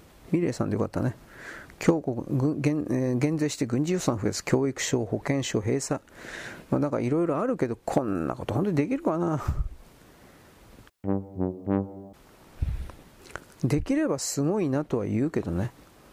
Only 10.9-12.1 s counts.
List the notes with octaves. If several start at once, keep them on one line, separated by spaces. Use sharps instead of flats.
G2
F#2
G2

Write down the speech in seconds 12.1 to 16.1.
できればすごいなとは言うけどね。